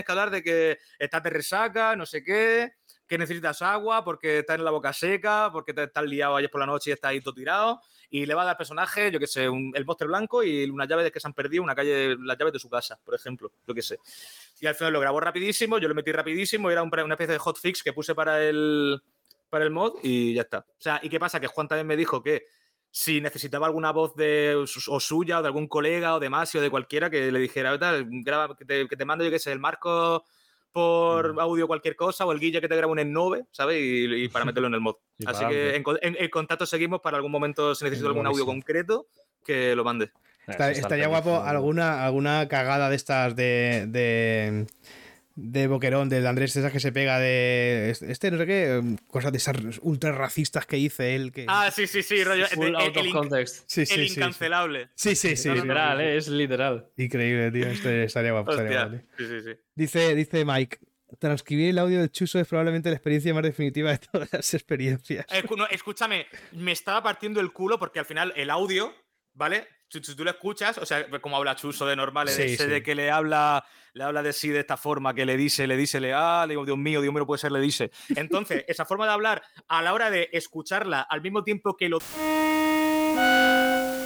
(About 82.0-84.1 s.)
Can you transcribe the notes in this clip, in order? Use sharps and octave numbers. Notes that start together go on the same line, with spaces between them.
D#4
C4 F#5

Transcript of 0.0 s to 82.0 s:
que hablar de que estás de resaca, no sé qué, que necesitas agua porque estás en la boca seca, porque te estás liado ayer por la noche y estás ahí todo tirado. Y le va a dar personaje, yo qué sé, un- el monster blanco y unas llaves que se han perdido, una calle, las llaves de su casa, por ejemplo, yo qué sé. Y al final lo grabó rapidísimo, yo lo metí rapidísimo, era un- una especie de hotfix que puse para el, para el mod y ya está. O sea, ¿y qué pasa? Que Juan también me dijo que si necesitaba alguna voz de o suya o de algún colega o de Masi o de cualquiera que le dijera, "Oye, tal, graba, que te, que te mando, yo qué sé, el marco por Mm. audio cualquier cosa o el guille que te grabe un N9, ¿sabes? Y, y para meterlo en el mod. Y Así que en, en- en contacto seguimos para algún momento si necesito algún audio concreto que lo mande. Está- estaría guapo alguna, alguna cagada de estas de. de de Boquerón, del Andrés, de esas que se pega de. Este, no sé qué, cosas de esas ultra racistas que dice él. Que... Ah, sí, sí, sí, rollo. Full el, out el of context. sí, el sí, sí, sí. incancelable. Sí, sí, sí. Literal, ¿eh? Es literal. Increíble, tío. Este estaría guapo. estaría. Sí, sí, sí. Dice, dice Mike. Transcribir el audio del chuso es probablemente la experiencia más definitiva de todas las experiencias. No, escúchame, me estaba partiendo el culo porque al final el audio, ¿vale? Si, si tú lo escuchas, o sea, como habla Chuso de normal, Sí, ese sí. de que le habla, le habla de sí de esta forma, que le dice, le dice, le ah, le digo, Dios mío, Dios mío, puede ser, le dice. Entonces, esa forma de hablar a la hora de escucharla al mismo tiempo que lo